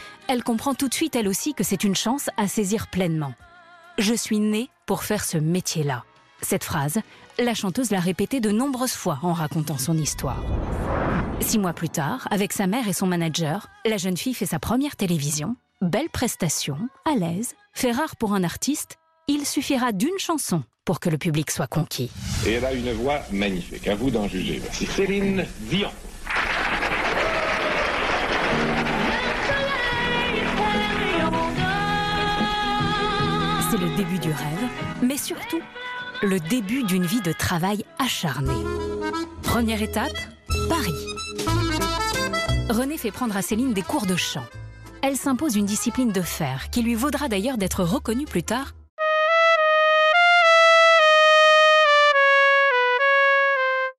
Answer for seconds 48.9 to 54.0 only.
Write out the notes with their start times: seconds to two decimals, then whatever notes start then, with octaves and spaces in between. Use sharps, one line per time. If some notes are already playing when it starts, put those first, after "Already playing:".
49.00 D#5
49.28 E5
49.57 D#5
50.13 F5
50.43 E5
50.99 D#5
51.86 D5
52.14 C#5
52.71 B4
52.99 C#5
53.57 C5